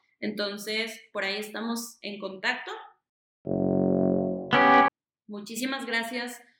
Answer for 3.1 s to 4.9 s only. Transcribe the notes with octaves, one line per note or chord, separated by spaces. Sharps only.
F#1
B3 C#4 G4